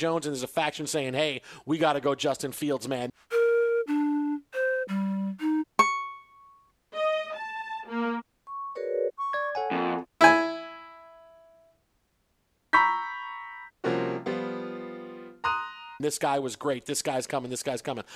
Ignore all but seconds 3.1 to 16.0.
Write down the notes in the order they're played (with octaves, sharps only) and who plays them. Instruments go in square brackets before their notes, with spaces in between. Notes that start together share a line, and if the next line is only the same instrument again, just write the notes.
[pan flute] A#4
D4
C5
G3
D#4
[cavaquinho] C#6
[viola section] D#5
A5
A#3
[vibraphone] C#6
F#4 G#4 A#4 B4 C#5 D5
[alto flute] C#6
[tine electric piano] D5 G#6
[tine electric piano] A4 F#5 G#5 [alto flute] C#5
[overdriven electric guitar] F2 [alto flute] A#3
[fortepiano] E4 G#5
[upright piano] A#5 B5 C#6 E6 G6 B6
C3 F3 G3 A#3 C#4 F#4
F3 G3 B3 F4
A#5 C6 D#6 F#6 D#7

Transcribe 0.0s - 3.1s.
Jones, and there's a faction saying, hey, we got to go Justin Fields, man.